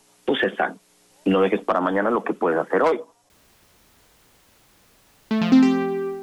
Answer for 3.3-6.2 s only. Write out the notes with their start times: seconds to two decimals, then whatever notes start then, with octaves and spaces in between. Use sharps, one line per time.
5.31 A3
5.41 F3
5.52 C4
5.62 G4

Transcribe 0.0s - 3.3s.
pues están. Y no dejes para mañana lo que puedes hacer hoy.